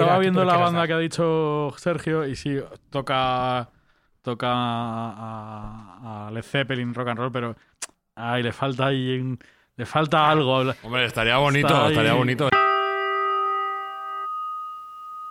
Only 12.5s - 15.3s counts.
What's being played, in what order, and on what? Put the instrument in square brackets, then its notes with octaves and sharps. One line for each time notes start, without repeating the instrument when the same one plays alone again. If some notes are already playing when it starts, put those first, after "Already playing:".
[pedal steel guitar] G4 E5 [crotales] D#6